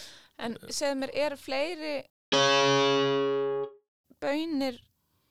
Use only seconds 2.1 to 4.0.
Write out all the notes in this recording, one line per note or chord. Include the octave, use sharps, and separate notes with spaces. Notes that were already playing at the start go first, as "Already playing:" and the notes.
G#4 C#5